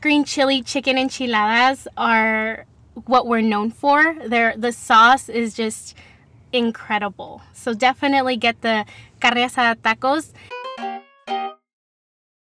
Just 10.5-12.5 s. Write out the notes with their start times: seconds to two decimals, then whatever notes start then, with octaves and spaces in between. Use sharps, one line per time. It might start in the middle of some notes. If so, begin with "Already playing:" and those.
10.51 B4
10.64 C5
10.78 A#3 D#4 G4 C#5
11.27 A#3 D#4 G4 D#5